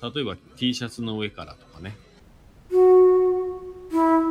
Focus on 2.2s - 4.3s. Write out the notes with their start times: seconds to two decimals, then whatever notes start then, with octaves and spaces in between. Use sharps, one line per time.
2.71 F#4
3.92 E4